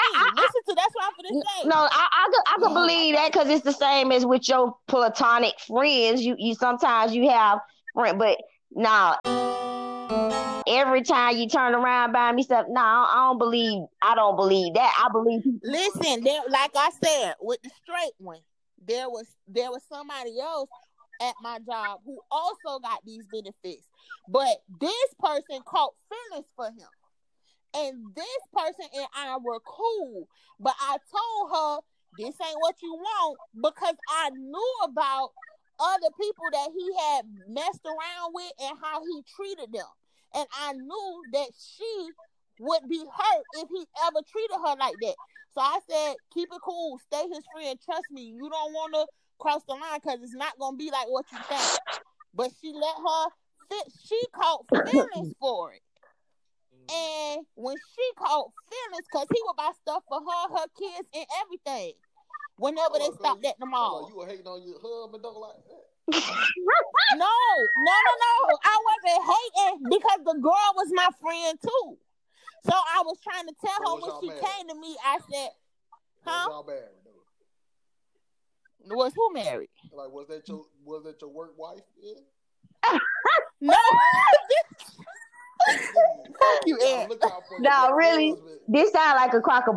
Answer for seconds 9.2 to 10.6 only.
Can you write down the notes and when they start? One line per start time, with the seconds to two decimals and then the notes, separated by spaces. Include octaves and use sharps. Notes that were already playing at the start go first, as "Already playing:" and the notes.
9.25 B3 G4 D5
10.10 A3
10.30 C4 G#5 A#5 C#6